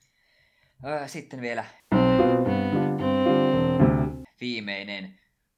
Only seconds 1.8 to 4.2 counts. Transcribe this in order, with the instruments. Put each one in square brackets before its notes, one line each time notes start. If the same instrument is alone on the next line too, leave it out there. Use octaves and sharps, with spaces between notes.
[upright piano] B1 [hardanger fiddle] C4
[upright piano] B2 B3 F4
[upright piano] G2 [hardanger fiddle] B3
[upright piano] D3 G3 D4 F4
[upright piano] G2 [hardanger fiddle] C4
[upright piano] D3 G3 D4 F4
E1
D2 C3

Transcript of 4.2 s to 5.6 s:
viimeinen,